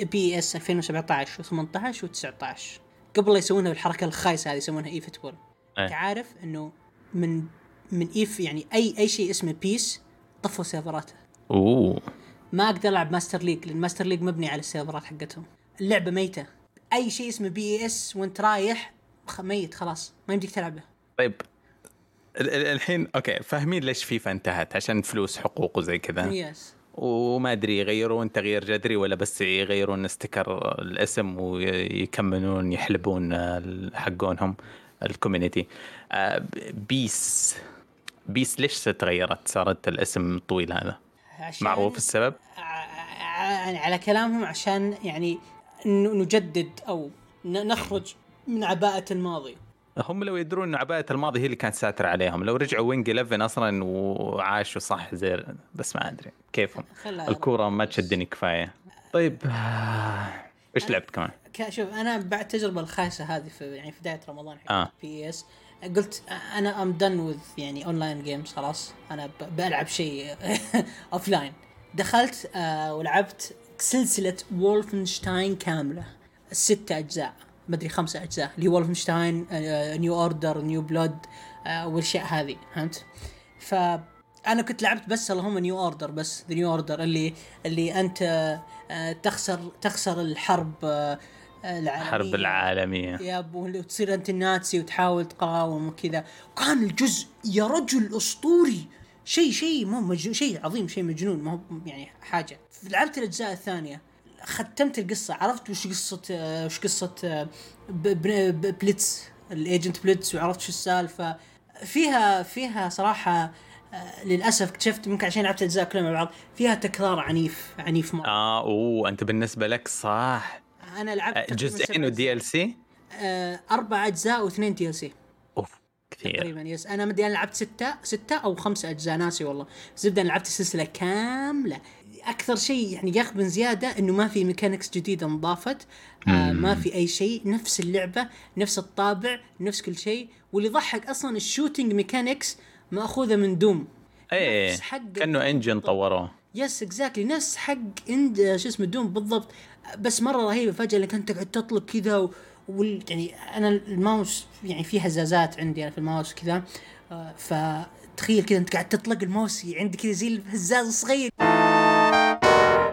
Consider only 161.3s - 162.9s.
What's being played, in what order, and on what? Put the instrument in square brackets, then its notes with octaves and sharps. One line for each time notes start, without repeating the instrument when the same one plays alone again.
[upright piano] E3 F4 [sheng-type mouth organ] A3 D#4 D#5 [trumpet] A5
[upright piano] F5 [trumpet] G5
[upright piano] F1 A#1 D#2 [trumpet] F#4 [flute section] A#4 D#5 C6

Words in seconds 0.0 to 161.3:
PES 2017 و18 و19 قبل لا يسوونها بالحركة الخايسة هذه يسمونها eFootball أنت عارف إنه من من إيف يعني اي أي شيء اسمه PES طفوا سيرفراته. أوه. ما أقدر ألعب Master League لأن Master League مبني على السيرفرات حقتهم. اللعبة ميتة. أي شيء اسمه PES وأنت رايح ميت خلاص. ما يمديك تلعبه طيب. الحين okay فاهمين ليش فيفا انتهت عشان فلوس حقوق وزي كذا. yes وما أدري يغيرون تغيير جذري ولا بس يغيرون sticker الاسم ويكملون يحلبون حقونهم ال community آه، PES PES ليش تغيرت؟ صارت الاسم الطويل هذا. عشان معروف السبب؟ على كلامهم عشان يعني نجدد أو نخرج من عباءة الماضي. هم لو يدرون إن عباءة الماضي هي اللي كانت ساتر عليهم. لو رجعوا Winning 11 أصلا وعاشوا صح زي بس ما أدري. كيفهم؟ الكورة ما تشدني كفاية. طيب إيش لعبت كمان؟ شوف أنا بعد التجربة الخايسة هذه في يعني في بداية رمضان حق آه. بي اس قلت أنا I'm done with يعني online games خلاص. أنا بلعب شيء offline دخلت آه ولعبت سلسلة Wolfenstein كاملة. ستة أجزاء. ما ادري خمسة أجزاء اللي هو Wolfenstein New Order New Blood والأشياء هذه فهمت؟ ف أنا كنت لعبت بس اللهم New Order بس The New Order اللي اللي أنت آه، تخسر تخسر الحرب آه، العالمية. الحرب العالمية. yep وتصير أنت ال Nazi وتحاول تقاوم وكذا. كان الجزء يا رجل أسطوري. شيء شيء مو مجنون شيء عظيم شيء مجنون ما هو يعني حاجة. لعبت الأجزاء الثانية. ختمت القصة عرفت وش قصة وش قصة بليتس ال agent بليتس وعرفت شو السالفة. فيها فيها صراحة آه، للأسف اكتشفت ممكن عشان لعبت أجزاء كلها مع بعض فيها تكرار عنيف عنيف مرة. آه أوه أنت بالنسبة لك صح. أنا لعبت آه، جزئين و DLC؟ أربع أجزاء واثنين DLC أوف كثير. تقريبا yes أنا مدري أنا لعبت ستة ستة أو خمسة أجزاء ناسي والله. زبده لعبت السلسله كاملة. أكثر شيء يعني يخبن زيادة إنه ما في mechanics جديدة انضافت آه ما في أي شيء نفس اللعبة نفس الطابع نفس كل شيء. واللي ضحك أصلا ال shooting mechanics مأخوذة من Doom إيه كأنه engine طوروه. yes exactly نفس حق عند شو اسمه Doom بالضبط. بس مرة رهيبة فجأة انك أنت تقعد تطلق كذا و... وال... يعني أنا الماوس يعني في هزازات عندي أنا في الماوس كذا. آه فتخيل كذا انت قاعد تطلق الماوس عندك كذا زي الهزاز الصغير